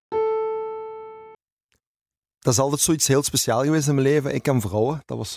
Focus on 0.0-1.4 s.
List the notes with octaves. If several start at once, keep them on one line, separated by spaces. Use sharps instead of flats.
A4